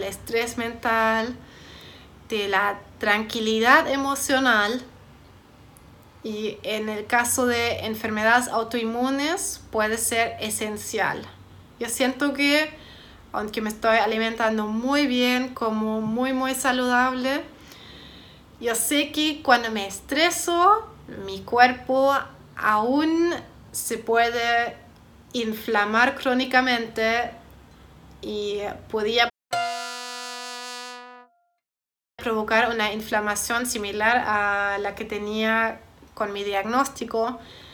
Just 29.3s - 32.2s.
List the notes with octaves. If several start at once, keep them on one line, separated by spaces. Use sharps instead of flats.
B3 F5